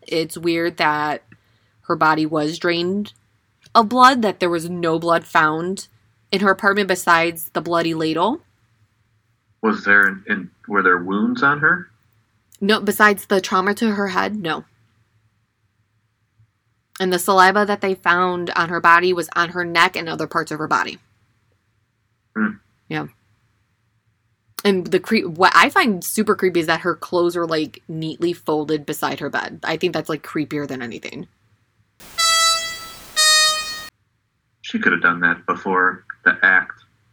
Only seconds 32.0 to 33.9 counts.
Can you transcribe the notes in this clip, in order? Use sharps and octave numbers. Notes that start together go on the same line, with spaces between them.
E5
D#5